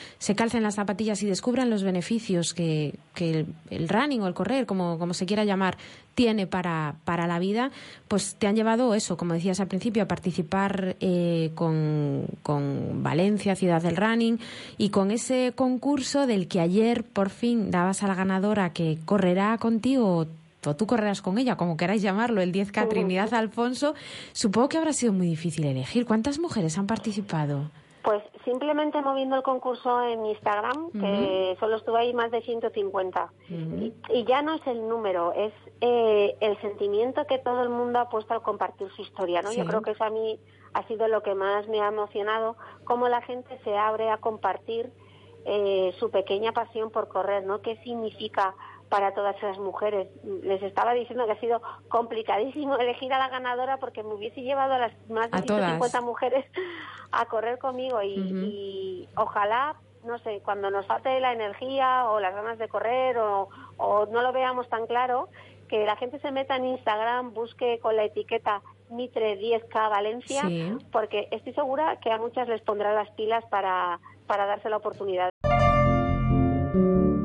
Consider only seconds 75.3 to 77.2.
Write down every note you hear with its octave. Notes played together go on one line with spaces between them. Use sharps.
F1 D5
F5
D5
F1
F2
F1
F2
C#3
F#3
D2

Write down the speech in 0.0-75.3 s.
se calcen las zapatillas y descubran los beneficios que, que el, running o el correr, como, como se quiera llamar, tiene para, para la vida, pues te han llevado eso, como decías al principio, a participar eh, con, con Valencia, Ciudad del Running, y con ese concurso del que ayer por fin dabas a la ganadora que correrá contigo o tú correrás con ella, como queráis llamarlo, el 10K Trinidad Alfonso, supongo que habrá sido muy difícil elegir. ¿Cuántas mujeres han participado? Pues simplemente moviendo el concurso en Instagram, que solo estuve ahí más de 150. y, ya no es el número, es eh, el sentimiento que todo el mundo ha puesto al compartir su historia, ¿no? Yo creo que eso a mí ha sido lo que más me ha emocionado, cómo la gente se abre a compartir eh, su pequeña pasión por correr, ¿no? ¿Qué significa para todas esas mujeres. Les estaba diciendo que ha sido complicadísimo elegir a la ganadora porque me hubiese llevado a las más de 150 mujeres a correr conmigo y, ojalá, no sé, cuando nos falte la energía o las ganas de correr o, no lo veamos tan claro, que la gente se meta en Instagram, busque con la etiqueta Mitre 10K Valencia, porque estoy segura que a muchas les pondrá las pilas para, para darse la oportunidad